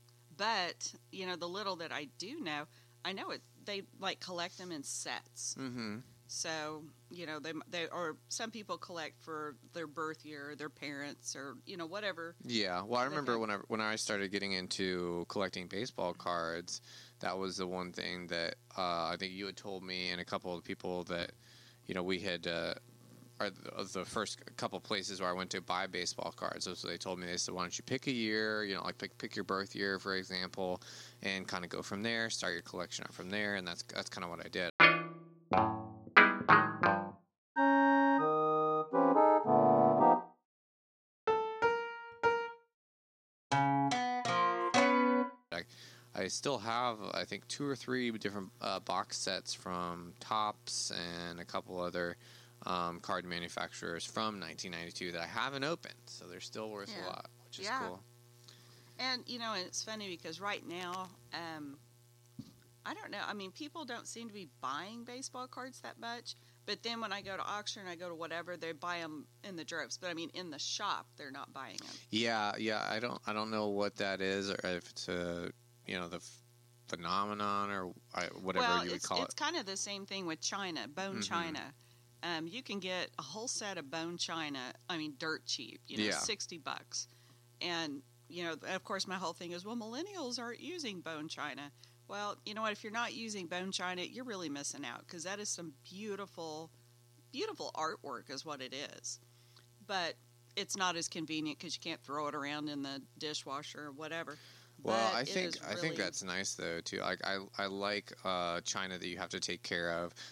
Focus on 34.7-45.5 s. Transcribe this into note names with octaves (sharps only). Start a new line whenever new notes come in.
E3 D4 F4 A#4 C#5 D#5
F#2 A2
G3 G#3 B3 D#4 E4 G#4
A2 D#3 F#3 G#3
G2 F3
C#4 A#5 G6
D#3 D#6
F3 C4 C#4 G4 B4
D#4 G#4 A4
A#2 D3 A3 B3
F3 A#3 B3 D#4 G4
A4
A#4
A#4
C#3
B3
F3 A#3
B3 C#4 B4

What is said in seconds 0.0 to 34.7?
but you know, the little that I do know, I know it. They like collect them in sets. Mm-hmm. So you know, they they or some people collect for their birth year, their parents, or you know, whatever. Yeah, well, I remember when I when I started getting into collecting baseball cards, that was the one thing that uh, I think you had told me, and a couple of people that you know we had. Uh, are the, the first couple places where I went to buy baseball cards. So they told me they said, "Why don't you pick a year? You know, like pick pick your birth year, for example, and kind of go from there. Start your collection up from there." And that's that's kind of what I did.